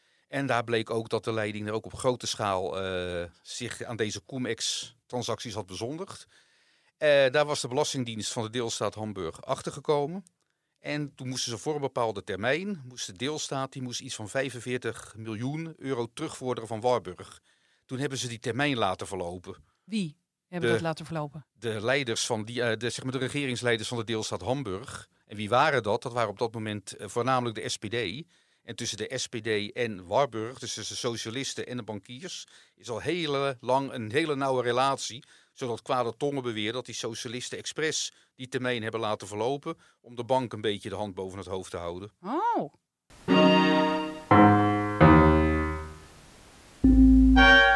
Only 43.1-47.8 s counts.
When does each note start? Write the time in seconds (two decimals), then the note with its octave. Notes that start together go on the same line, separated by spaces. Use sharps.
43.28 D#3 F#3 C#4 D#5 A#5
44.31 G#2
45.01 D#2
46.84 A1 C4
47.37 A#4 C#5 G5